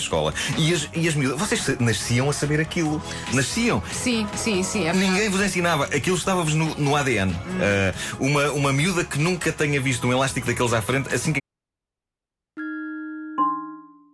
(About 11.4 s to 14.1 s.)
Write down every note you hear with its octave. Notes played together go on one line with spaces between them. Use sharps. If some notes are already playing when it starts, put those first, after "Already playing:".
D#4 F6 G#6
D4 C6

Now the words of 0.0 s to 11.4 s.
escola. E as, e as miúdas, vocês nasciam a saber aquilo. Nasciam. sim, sim, sim. É Ninguém vos ensinava. Aquilo estava-vos no, no ADN. Ah, uma, uma miúda que nunca tenha visto um elástico daqueles à frente, assim que